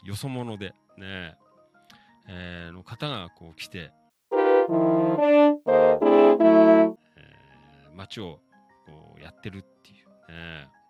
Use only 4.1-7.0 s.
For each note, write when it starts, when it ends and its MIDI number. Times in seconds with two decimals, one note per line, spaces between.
4.32 4.62 63
4.32 4.62 65
4.32 4.62 67
4.32 4.62 70
4.32 4.62 71
4.68 5.14 51
4.68 5.14 53
4.68 5.14 64
5.17 5.48 62
5.67 5.92 39
5.67 5.92 51
5.67 5.92 58
5.67 5.92 69
5.67 5.92 72
5.67 5.92 75
6.02 6.32 57
6.02 6.32 60
6.02 6.32 62
6.02 6.32 64
6.02 6.32 68
6.40 6.86 54
6.40 6.86 57
6.40 6.86 64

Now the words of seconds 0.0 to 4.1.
よそ者で、ね、えーの方がこう来て、